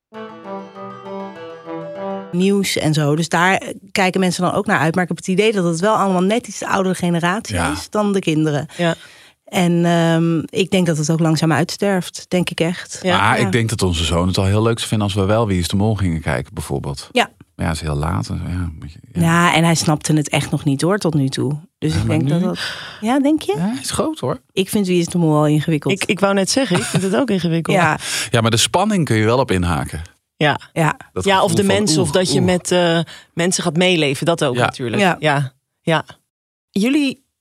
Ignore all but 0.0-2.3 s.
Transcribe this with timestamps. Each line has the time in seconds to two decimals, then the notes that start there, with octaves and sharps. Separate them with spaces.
0.14 E3 A3
0.29 E3
0.44 G3 A3
0.59 G4
0.75 B2 G3
0.90 G4
1.05 G3 A3
1.20 E4
1.36 E3
1.50 G4
1.65 E3 G3
1.81 E4
1.95 E3 G3
2.10 E3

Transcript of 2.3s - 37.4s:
nieuws en zo. Dus daar kijken mensen dan ook naar uit. Maar ik heb het idee dat het wel allemaal net iets de oudere generatie Ja. is dan de kinderen. ja. En ehm, ik denk dat het ook langzaam uitsterft, denk ik echt. Ja. maar Ja. ik denk dat onze zoon het al heel leuk zou vinden als we wel Wie is de Mol gingen kijken, bijvoorbeeld. Ja. Maar ja, het is heel laat. en zo, Ja, ja. Ja, en hij snapte het echt nog niet hoor, tot nu toe. Dus ik maar denk dat nu? dat... Ja, denk je? Ja, hij is groot hoor. Ik vind Wie is de Mol wel ingewikkeld. Ik, ik wou net zeggen, ik vind het ook ingewikkeld. ja, Ja, maar de spanning kun je wel op inhaken. ja. ja. Dat ja, of de mensen, of oeh, dat je met eh, mensen gaat meeleven. Dat ook Ja. natuurlijk. Ja. Ja. Ja. Jullie